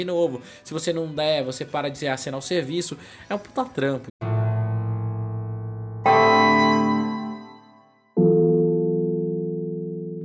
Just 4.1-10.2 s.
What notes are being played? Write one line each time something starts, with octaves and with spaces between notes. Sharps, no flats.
A#1 A2
D3 A3 C4 G4 A4 G5 B5 D#6
E3 F#3 B3 F4 A4